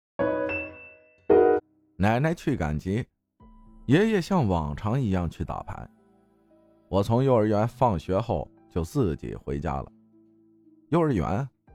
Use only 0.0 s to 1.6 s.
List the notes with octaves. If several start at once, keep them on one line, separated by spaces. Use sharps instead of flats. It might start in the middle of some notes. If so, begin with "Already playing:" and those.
D#4 B4 C#5
E7
D#4 F#4 G#4 A#4 B4 D#5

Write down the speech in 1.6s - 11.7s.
奶奶去赶集，爷爷像往常一样去打牌。我从幼儿园放学后就自己回家了。幼儿园